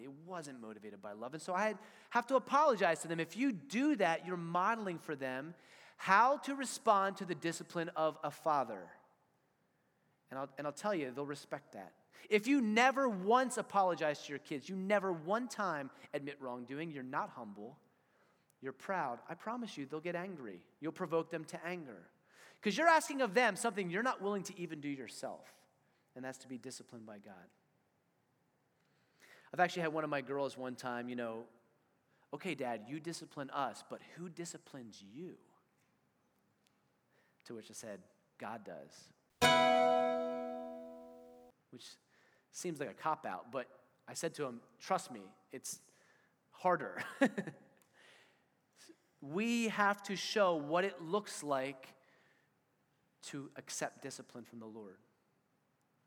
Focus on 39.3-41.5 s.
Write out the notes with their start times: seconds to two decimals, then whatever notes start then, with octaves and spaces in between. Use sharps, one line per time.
39.42 B3 E4 F#5